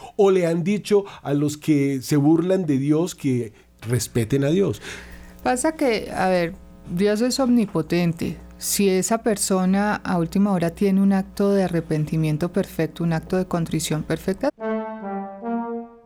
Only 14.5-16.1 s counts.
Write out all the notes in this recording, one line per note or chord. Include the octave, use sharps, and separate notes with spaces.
A3
G3
A#3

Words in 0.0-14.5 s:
o le han dicho a los que se burlan de Dios que respeten a Dios. Pasa que, a ver, Dios es omnipotente. Si esa persona a última hora tiene un acto de arrepentimiento perfecto, un acto de contrición perfecta,